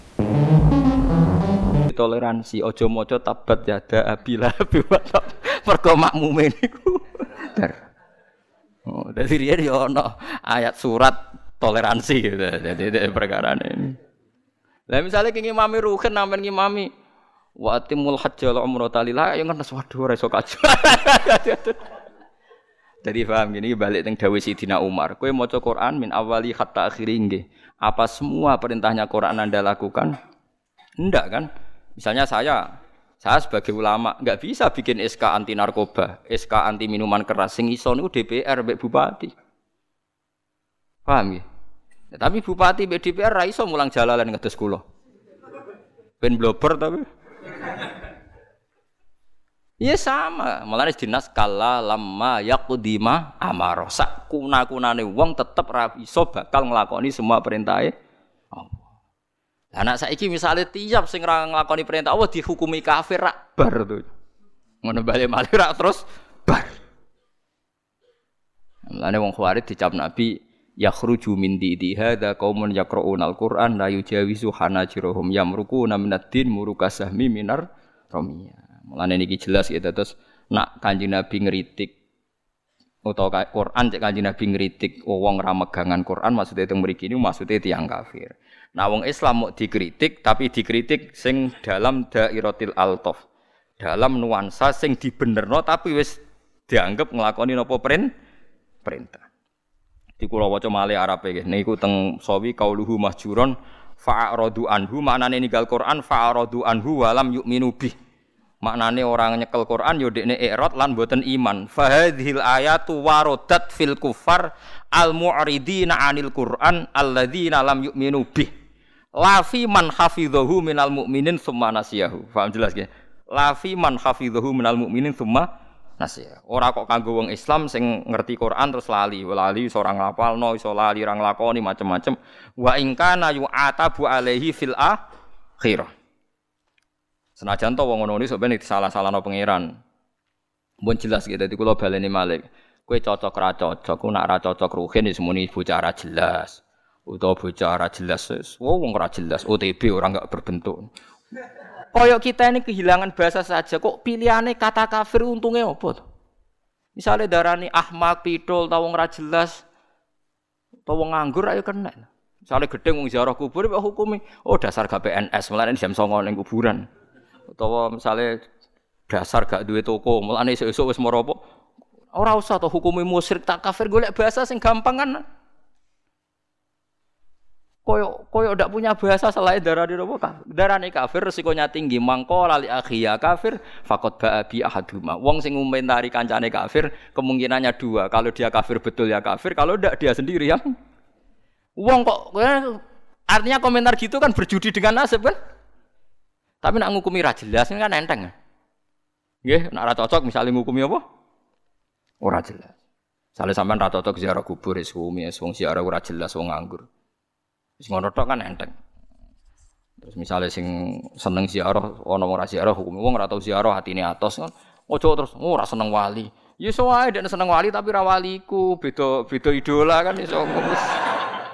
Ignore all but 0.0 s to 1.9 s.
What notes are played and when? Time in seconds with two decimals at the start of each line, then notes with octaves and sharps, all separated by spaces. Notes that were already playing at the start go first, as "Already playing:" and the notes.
0.19 G#2
0.34 D3
0.46 D#3
0.59 A1
0.71 C#4
0.84 C4
0.98 E1
1.10 E3
1.26 F#2
1.40 G3
1.63 F#1
1.74 D3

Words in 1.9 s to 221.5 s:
toleransi, aja maca tabat yada Abi Lahab mergo makmume niku. Oh, dari riyen yo ana ayat surat toleransi gitu. Jadi perkara ini. Lah misalnya kenging mami ruhen nampen ngimami Wa atimul hajj wal umrata lillah ya kan waduh ora iso. Jadi paham gini balik teng dawuh Sidina Umar. Kowe maca Quran min awali hatta akhiri nggih. Apa semua perintahnya Quran Anda lakukan? Enggak kan? Misalnya saya saya sebagai ulama nggak bisa bikin SK anti narkoba, SK anti minuman keras sing iso niku DPR mbek bupati. Paham ya? ya tapi bupati mbek DPR ra iso mulang jalalan ngedes kula. Ben blober tapi. Iya sama, malah dinas kala lama yakudima amaro sak kuna kunane wong tetep rapi iso bakal ngelakoni semua perintah Allah. Anak saiki misalnya tiap sing ra nglakoni perintah Allah dihukumi kafir rak bar tuh. Ngono bali malih rak terus bar. Mulane wong khawarij dicap Nabi yakhruju min didi hadza qaumun yaqra'una al-Qur'an la yujawizu hanajirahum yamruquna minad din murukasahmi minar romiyah. Mulane niki jelas ya terus nak Kanjeng Nabi ngeritik utawa Quran cek kanjeng Nabi ngritik wong ra megangan Quran maksudnya itu mriki ini maksudnya tiang kafir. Nah wong Islam mau dikritik tapi dikritik sing dalam dairatil altof. Dalam nuansa sing dibenerno tapi wis dianggap nglakoni napa perintah. Di kula waca male Arabe nggih niku teng sawi kauluhu mahjuron fa'aradu anhu maknane ninggal Quran fa'aradu anhu walam yu'minu bih Maknane orang nyekel Quran yo dekne i'rad lan boten iman. Fahadhil ayatu warodat fil kufar al mu'ridina 'anil Quran alladzina lam yu'minu bih. La fi man hafidhahu minal mu'minin tsumma nasiyahu. Paham jelas ya? La fi man hafidhahu minal mu'minin tsumma nasiyahu. Ora kok kanggo wong Islam sing ngerti Quran terus lali. Lali iso ora ngapalno, iso lali ora nglakoni macem-macem. Wa in kana yu'atabu alaihi fil akhirah. Senajan to wong ngono iki sebenarnya disalah-salahno pangeran. Mun jelas gitu dadi kula baleni malik. Kowe cocok ra cocok, ku nak ra cocok ruhin wis muni bocah ra jelas. Utawa bocah ra jelas wong ra jelas, OTB orang enggak berbentuk. Koyok kita ini kehilangan bahasa saja kok pilihannya kata kafir untungnya apa Misalnya darani ahmak, pidol, tawong ra jelas, tawong nganggur ayo kena. Misalnya gedeng wong ziarah kubur, hukumi, oh dasar gak PNS, malah jam songo ning kuburan utawa misalnya dasar gak duwe toko, mulane esuk-esuk wis moropo. Ora usah to hukumi musyrik tak kafir golek bahasa sing gampang kan. Koyo koyo ndak punya bahasa selain darah di nopo kafir. Darane kafir resikonya tinggi. Mangko lali akhiya kafir fakot ba'abi ahaduma. Wong sing ngomentari kancane kafir kemungkinannya dua. Kalau dia kafir betul ya kafir, kalau ndak dia sendiri yang Wong kok artinya komentar gitu kan berjudi dengan nasib kan? Tapi nak ngukumi ra jelas kan enteng. Nggih, nak ra cocok misalnya ngukumi apa? Ora jelas. Sale sampean ra cocok ziarah kubur wis ngukumi wong ziarah ora jelas wong nganggur. Wis ngono tok kan enteng. Terus misalnya sing seneng ziarah ana wong ra ziarah hukum wong ora tau ziarah atine atos kan. Ojo terus oh, ora seneng wali. Ya iso wae nek seneng wali tapi ra waliku, beda beda idola kan iso.